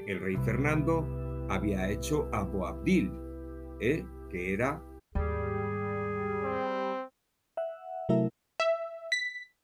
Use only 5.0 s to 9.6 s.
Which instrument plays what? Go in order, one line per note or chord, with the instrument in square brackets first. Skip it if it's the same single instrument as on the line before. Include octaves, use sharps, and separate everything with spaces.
[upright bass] D#2 G#2 [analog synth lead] G3 [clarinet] G#4
[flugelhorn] C4
[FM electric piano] E5 F#5
C3 F#3 A3 E4 A#4 E5
[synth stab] E5
B6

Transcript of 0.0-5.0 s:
el rey Fernando había hecho a Boabdil, ¿eh? que era